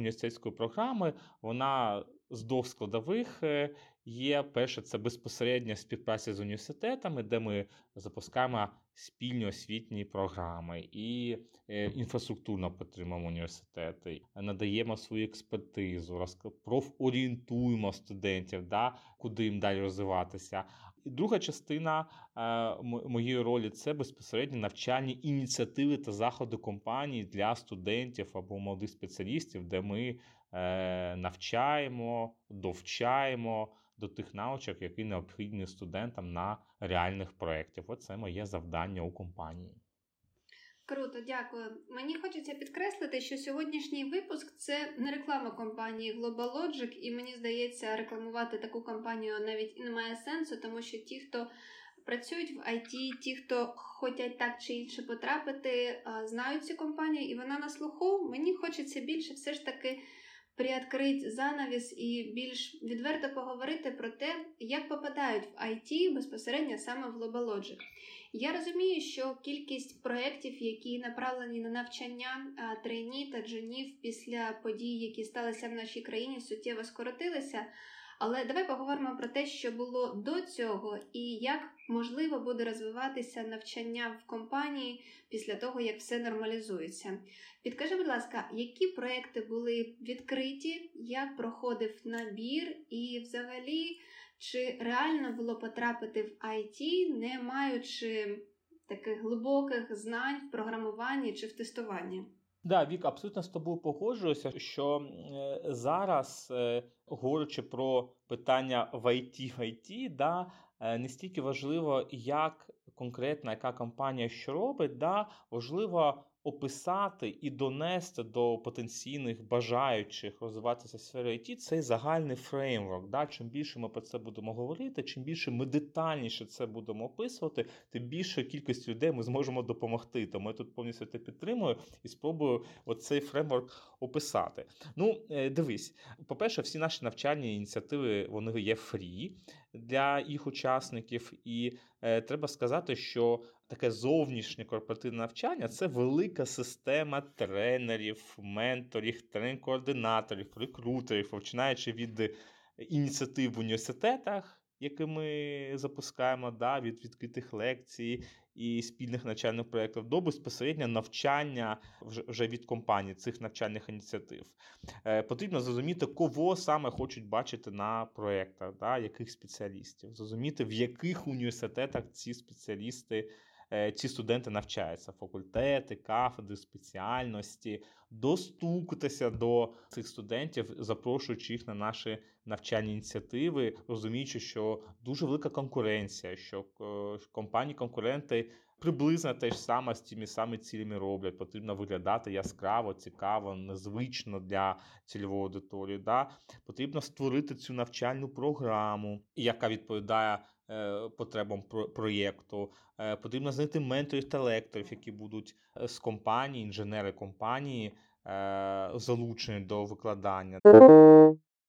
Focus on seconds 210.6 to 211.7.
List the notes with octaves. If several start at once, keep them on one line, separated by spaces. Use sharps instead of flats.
G#3
A2
C4
D#3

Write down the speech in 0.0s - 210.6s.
університетської програми, вона з двох складових е, є. Перше, це безпосередня співпраця з університетами, де ми запускаємо спільні освітні програми і е, інфраструктурно підтримуємо університети, надаємо свою експертизу, профорієнтуємо студентів, да, куди їм далі розвиватися. І друга частина е, моєї ролі це безпосередньо навчальні ініціативи та заходи компаній для студентів або молодих спеціалістів, де ми Е, навчаємо, довчаємо до тих навичок, які необхідні студентам на реальних проєктах. Оце моє завдання у компанії. Круто, дякую. Мені хочеться підкреслити, що сьогоднішній випуск це не реклама компанії Global Logic, і мені здається, рекламувати таку компанію навіть і немає сенсу, тому що ті, хто працюють в IT, ті, хто хочуть так чи інше потрапити, знають цю компанію, і вона на слуху. Мені хочеться більше все ж таки приоткрити занавіс і більш відверто поговорити про те, як попадають в IT безпосередньо саме в Globalogic. Я розумію, що кількість проєктів, які направлені на навчання трейні та джунів після подій, які сталися в нашій країні, суттєво скоротилися. Але давай поговоримо про те, що було до цього, і як можливо буде розвиватися навчання в компанії після того, як все нормалізується. Підкажи, будь ласка, які проекти були відкриті, як проходив набір, і взагалі, чи реально було потрапити в IT, не маючи таких глибоких знань в програмуванні чи в тестуванні? Да, Вік, абсолютно з тобою погоджуюся, що е, зараз, е, говорячи про питання в IT, в IT, да, е, не стільки важливо, як конкретна яка компанія що робить, да, важливо описати і донести до потенційних бажаючих розвиватися в сфері IT цей загальний фреймворк. Да? Чим більше ми про це будемо говорити, чим більше ми детальніше це будемо описувати, тим більше кількість людей ми зможемо допомогти. Тому я тут повністю це підтримую і спробую оцей фреймворк описати. Ну, е, дивись, по-перше, всі наші навчальні ініціативи вони є фрі для їх учасників, і треба сказати, що таке зовнішнє корпоративне навчання це велика система тренерів, менторів, тренінг-координаторів, рекрутерів, починаючи від ініціатив в університетах які ми запускаємо да, від відкритих лекцій і спільних навчальних проєктів, до безпосередньо навчання вже від компаній цих навчальних ініціатив. Е, Потрібно зрозуміти, кого саме хочуть бачити на проєктах, да, яких спеціалістів, зрозуміти, в яких університетах ці спеціалісти. Е, ці студенти навчаються, факультети, кафедри, спеціальності, достукатися до цих студентів, запрошуючи їх на наші навчальні ініціативи, розуміючи, що дуже велика конкуренція, що е, компанії-конкуренти приблизно те ж саме з тими самими цілями роблять. Потрібно виглядати яскраво, цікаво, незвично для цільової аудиторії. Да? Потрібно створити цю навчальну програму, яка відповідає потребам проєкту. Е, потрібно знайти менторів та лекторів, які будуть з компанії, інженери компанії. Е, залучені до викладання.